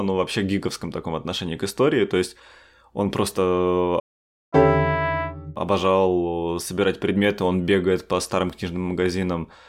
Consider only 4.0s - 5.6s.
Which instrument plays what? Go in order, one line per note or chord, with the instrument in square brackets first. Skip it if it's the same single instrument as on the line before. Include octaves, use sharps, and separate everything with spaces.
[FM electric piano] E2 D3 D#3 [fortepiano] C#4 G4 A4 [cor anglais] E4